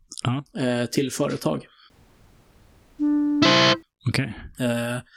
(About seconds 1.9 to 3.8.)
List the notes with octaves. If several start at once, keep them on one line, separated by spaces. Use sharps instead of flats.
D4
E4 C5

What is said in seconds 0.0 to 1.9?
Ja. eh, till företag.